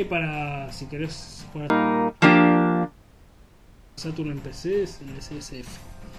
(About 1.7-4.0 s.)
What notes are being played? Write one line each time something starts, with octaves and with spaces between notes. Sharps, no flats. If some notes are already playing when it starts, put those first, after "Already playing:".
Already playing: A#2 G3 A#3 D#4 A#4
F3 A#3 D4 G4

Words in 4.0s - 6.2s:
Saturn en PC, es el SSF.